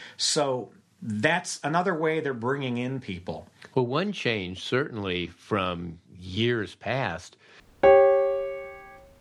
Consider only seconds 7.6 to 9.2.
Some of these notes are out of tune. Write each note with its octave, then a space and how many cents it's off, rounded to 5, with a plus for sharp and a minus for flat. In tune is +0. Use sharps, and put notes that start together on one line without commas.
G4 +0 C#5 -15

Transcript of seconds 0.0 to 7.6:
So that's another way they're bringing in people. Well, one change certainly from years past